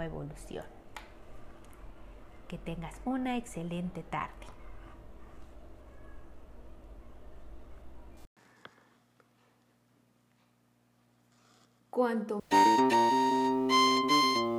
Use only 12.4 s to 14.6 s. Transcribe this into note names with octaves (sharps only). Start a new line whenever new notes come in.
G2 A#5
A2
C3
A#2 A#5
C3
C3
C6
C3
D3 C6
C3
A#2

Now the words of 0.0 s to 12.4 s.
evolución. Que tengas una excelente tarde. Cuanto